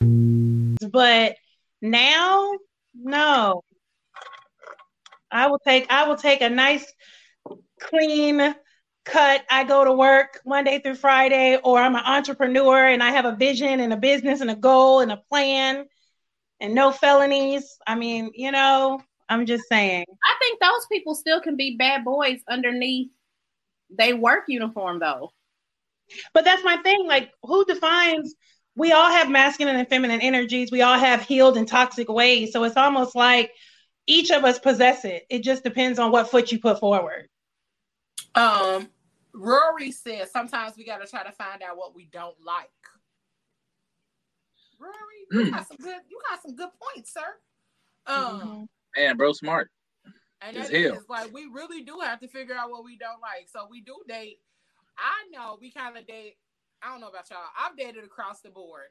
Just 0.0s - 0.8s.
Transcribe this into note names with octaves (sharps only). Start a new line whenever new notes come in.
A#2